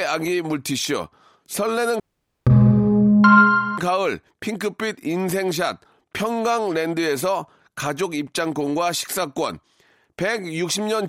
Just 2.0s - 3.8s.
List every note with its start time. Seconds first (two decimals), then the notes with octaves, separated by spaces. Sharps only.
2.47 B2 G#3
3.24 C6 F6